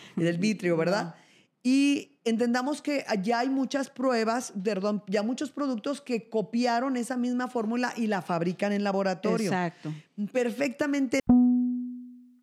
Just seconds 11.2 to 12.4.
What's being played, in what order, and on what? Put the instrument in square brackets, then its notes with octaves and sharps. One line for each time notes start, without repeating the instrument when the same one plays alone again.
[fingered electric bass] B3